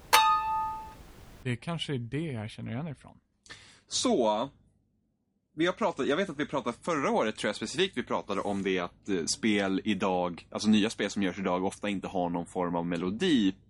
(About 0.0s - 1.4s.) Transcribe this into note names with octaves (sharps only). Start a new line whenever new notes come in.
A5 D#6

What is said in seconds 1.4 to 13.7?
Det kanske är det jag känner igen ifrån. Så, vi har pratat, jag vet att vi pratade förra året tror jag specifikt vi pratade om det att eh, spel idag, alltså nya spel som görs idag ofta inte har någon form av melodi